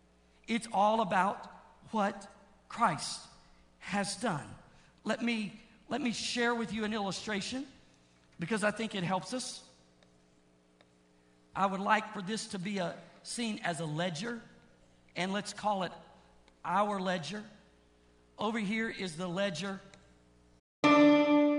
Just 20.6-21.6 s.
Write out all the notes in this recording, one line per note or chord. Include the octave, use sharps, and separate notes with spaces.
D4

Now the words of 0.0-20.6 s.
It's all about what Christ has done. Let me, let me share with you an illustration because I think it helps us. I would like for this to be a, seen as a ledger, and let's call it our ledger. Over here is the ledger